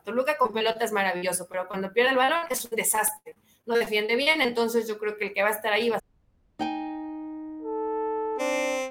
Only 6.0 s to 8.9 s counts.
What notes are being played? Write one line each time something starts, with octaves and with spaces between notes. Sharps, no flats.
D#4 G5 G#5
A4
C4 D4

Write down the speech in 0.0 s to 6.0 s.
Toluca con pelota es maravilloso, pero cuando pierde el balón es un desastre. No defiende bien, entonces yo creo que el que va a estar ahí va a